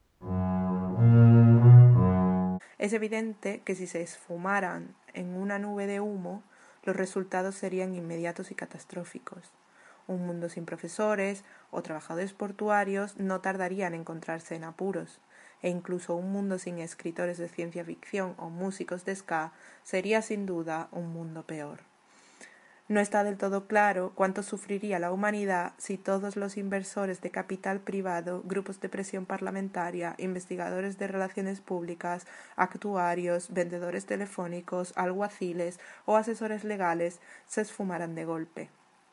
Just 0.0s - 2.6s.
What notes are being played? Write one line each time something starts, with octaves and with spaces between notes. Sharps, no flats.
F#2
A#2
B2
F#2